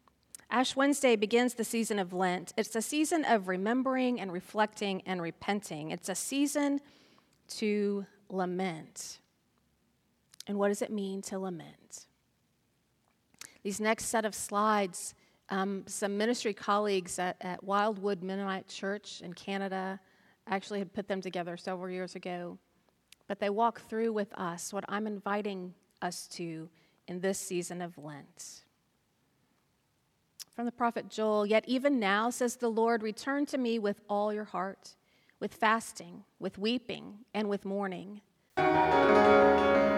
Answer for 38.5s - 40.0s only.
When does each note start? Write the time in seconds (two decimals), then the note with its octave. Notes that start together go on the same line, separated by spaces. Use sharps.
38.57 D#3 F#4
38.74 D#2
38.91 C#4 G#4
39.03 F#4
39.09 G#3
39.15 G#4
39.24 C#4
39.41 D#2
39.58 C#4
39.75 G#3